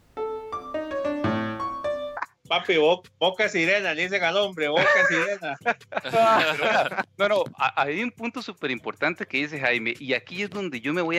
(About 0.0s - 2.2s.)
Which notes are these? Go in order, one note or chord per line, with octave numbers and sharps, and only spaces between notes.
A4
D6
D#4
C#5
D4
A2
C#6
D5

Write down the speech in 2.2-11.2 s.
papi boca sirena, dice al hombre, boca sirena. no, no, hay un punto súper importante que dice Jaime, y aquí es donde yo me voy